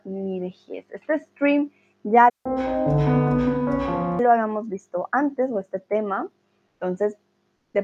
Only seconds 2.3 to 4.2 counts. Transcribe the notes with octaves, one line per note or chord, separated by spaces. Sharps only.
C4
D#4
D3
B3
B3
B3
C#4
F3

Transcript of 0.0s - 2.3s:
mi vejez. Este stream ya